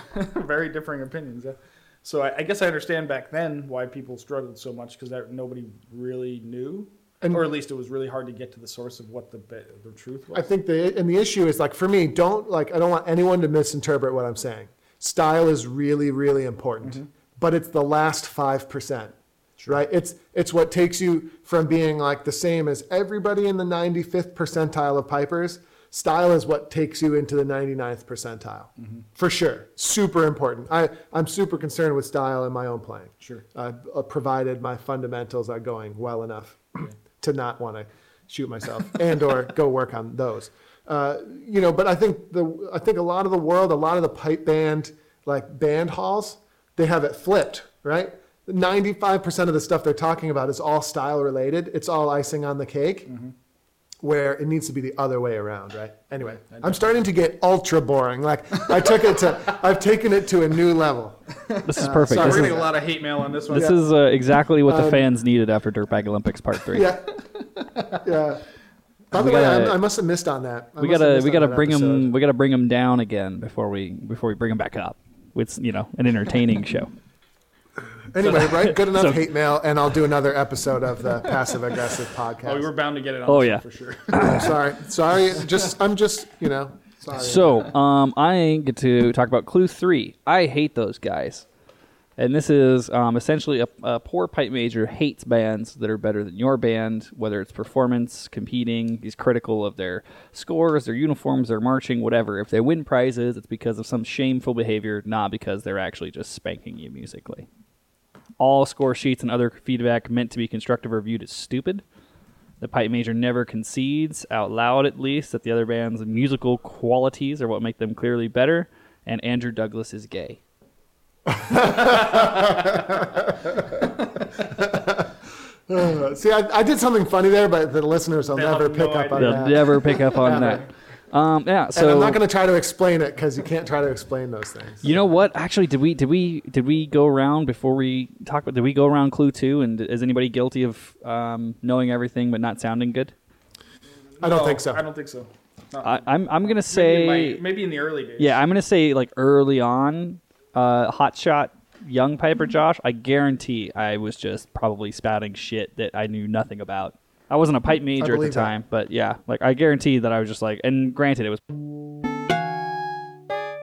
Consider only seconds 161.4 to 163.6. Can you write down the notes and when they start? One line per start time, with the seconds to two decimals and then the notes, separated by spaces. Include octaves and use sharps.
161.49 D3
162.04 B3 C#4 A4
162.30 E3 F#4 F5 G#5
163.30 G#4 D5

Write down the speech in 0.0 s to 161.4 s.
very differing opinions. Yeah. So I, I guess I understand back then why people struggled so much because nobody really knew, And- or at least it was really hard to get to the source of what the the truth was. I think the and the issue is like for me, don't like I don't want anyone to misinterpret what I'm saying. Style is really really important, but it's the last five percent, right? It's it's what takes you from being like the same as everybody in the 95th percentile of pipers. Style is what takes you into the 99th percentile, for sure. Super important. I I'm super concerned with style in my own playing. Sure. uh, provided my fundamentals are going well enough to not want to shoot myself and or go work on those. Uh, you know, but I think the I think a lot of the world, a lot of the pipe band like band halls, they have it flipped, right? 95% of the stuff they're talking about is all style related. It's all icing on the cake. Where it needs to be the other way around, right? Anyway, I'm starting to get ultra boring. Like I took it to, I've taken it to a new level. This is perfect. sorry, This We're is, getting a lot of hate mail on this one. this is uh, exactly what the fans needed after Dirtbag Olympics Part Three. Yeah, yeah. By the We way, gotta- I, I must have missed on that. I we gotta we gotta bring episode. them we gotta bring them down again before we before we bring them back up. It's you know an entertaining show. Anyway, right? Good enough so- hate mail, and I'll do another episode of the passive aggressive podcast. Oh, we were bound to get it on Oh, this yeah. one for sure. Sorry, sorry. Just I'm just you know sorry. So, um, I get to talk about Clue Three. I hate those guys, and this is um, essentially a, a poor pipe major hates bands that are better than your band, whether it's performance, competing. He's critical of their scores, their uniforms, their marching, whatever. If they win prizes, it's because of some shameful behavior, not because they're actually just spanking you musically. All score sheets and other feedback meant to be constructive are viewed as stupid. The pipe major never concedes, out loud at least, that the other band's musical qualities are what make them clearly better, and Andrew Douglas is gay. See, I, I did something funny there, but the listeners will They'll never have no pick up on idea. They'll that. never pick up on that. Um, yeah, and so I'm not going to try to explain it because you can't try to explain those things. you know what? Actually, did we did we did we go around before we talk about? Did we go around Clue two? And is anybody guilty of um, knowing everything but not sounding good? I don't No, think so. I don't think so. Not- I, I'm I'm gonna maybe, say in my- maybe in the early days. Yeah, I'm gonna say like early on, uh, hot shot young Piper Josh. I guarantee I was just probably spouting shit that I knew nothing about. I wasn't a pipe major at the believe that. time, but yeah, like I guarantee that I was just like, and granted, it was